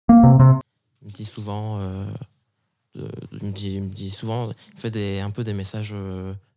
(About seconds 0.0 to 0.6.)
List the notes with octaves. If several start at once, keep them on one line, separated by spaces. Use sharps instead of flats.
A#3
C3
C3